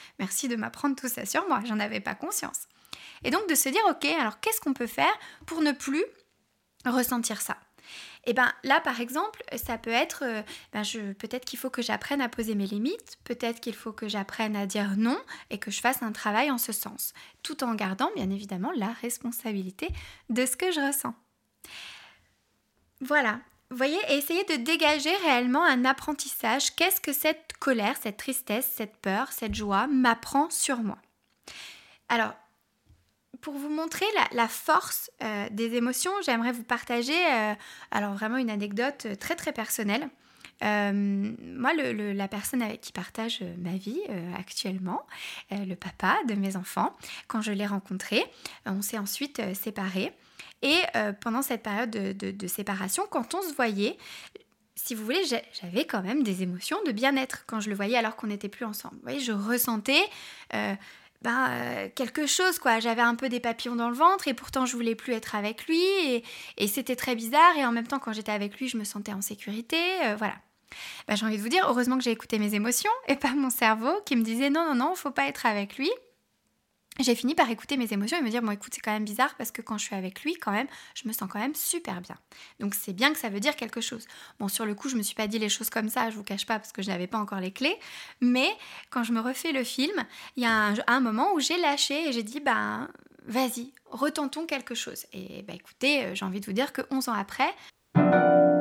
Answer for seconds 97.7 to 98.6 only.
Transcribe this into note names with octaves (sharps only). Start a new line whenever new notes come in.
F3 F#3 B3 C4 D4 E5
F4 A#4 D5 F#5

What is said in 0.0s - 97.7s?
Merci de m'apprendre tout ça sur moi. J'en avais pas conscience. Et donc de se dire, ok, alors qu'est-ce qu'on peut faire pour ne plus ressentir ça? Et eh bien là, par exemple, ça peut être, euh, ben peut-être qu'il faut que j'apprenne à poser mes limites, peut-être qu'il faut que j'apprenne à dire non et que je fasse un travail en ce sens, tout en gardant bien évidemment la responsabilité de ce que je ressens. Voilà, vous voyez, et essayez de dégager réellement un apprentissage. Qu'est-ce que cette colère, cette tristesse, cette peur, cette joie m'apprend sur moi Alors, pour vous montrer la, force euh, des émotions, j'aimerais vous partager euh, alors vraiment une anecdote très très personnelle. Euh, moi, la personne avec qui partage ma vie actuellement, le papa de mes enfants, quand je l'ai rencontré, on s'est ensuite séparés. Et euh, pendant cette période de, séparation, quand on se voyait, si vous voulez, j'avais quand même des émotions de bien-être quand je le voyais alors qu'on n'était plus ensemble. Vous voyez, je ressentais euh, ben, euh, quelque chose, quoi. J'avais un peu des papillons dans le ventre et pourtant je voulais plus être avec lui et, c'était très bizarre. Et en même temps, quand j'étais avec lui, je me sentais en sécurité. voilà. Ben, j'ai envie de vous dire, heureusement que j'ai écouté mes émotions et pas mon cerveau qui me disait non, non, non, faut pas être avec lui j'ai fini par écouter mes émotions et me dire bon écoute c'est quand même bizarre parce que quand je suis avec lui quand même je me sens quand même super bien. Donc c'est bien que ça veut dire quelque chose. Bon sur le coup je me suis pas dit les choses comme ça je vous cache pas parce que je n'avais pas encore les clés. Mais quand je me refais le film il y a un, moment où j'ai lâché et j'ai dit ben vas-y retentons quelque chose. Et bah écoutez euh, j'ai envie de vous dire que 11 ans après